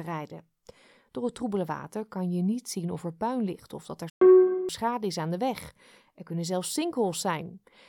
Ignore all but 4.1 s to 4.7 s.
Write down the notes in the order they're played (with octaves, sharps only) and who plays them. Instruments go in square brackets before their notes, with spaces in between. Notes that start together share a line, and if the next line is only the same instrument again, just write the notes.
[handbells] F#4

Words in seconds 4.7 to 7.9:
schade is aan de weg. Er kunnen zelfs sinkholes zijn.